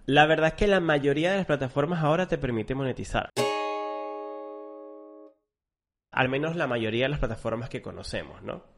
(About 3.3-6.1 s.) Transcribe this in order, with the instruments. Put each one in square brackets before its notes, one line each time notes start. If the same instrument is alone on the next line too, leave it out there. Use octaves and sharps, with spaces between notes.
[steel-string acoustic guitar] D#4 G#4 C#5 D#5